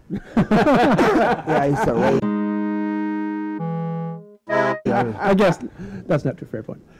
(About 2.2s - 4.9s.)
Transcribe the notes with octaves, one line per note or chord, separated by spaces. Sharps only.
G#3 D#4
E3
C3 G#3 E4 D#5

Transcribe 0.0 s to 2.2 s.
yeah, he's so right.